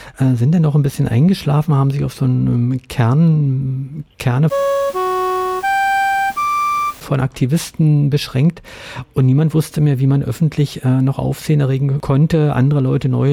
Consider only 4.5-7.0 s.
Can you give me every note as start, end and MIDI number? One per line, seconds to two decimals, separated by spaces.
4.51 4.89 73
4.95 5.59 66
5.63 6.29 79
6.37 6.89 86